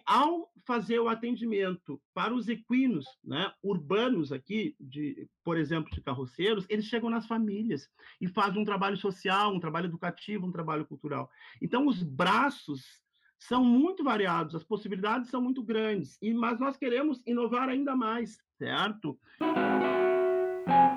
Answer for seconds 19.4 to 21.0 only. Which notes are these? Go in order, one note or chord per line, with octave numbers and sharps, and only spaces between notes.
D#4 E4 F#4
G#3 C4 F#4 B4 F5
F#4 E5
F2 C4 G#5